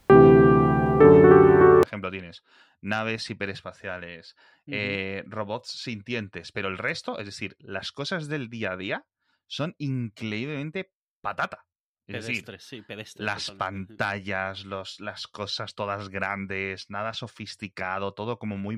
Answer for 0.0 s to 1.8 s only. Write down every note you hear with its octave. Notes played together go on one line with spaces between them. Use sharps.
D2 C3 E3 G4
F#2 D3 A4
F#4
G4
F#4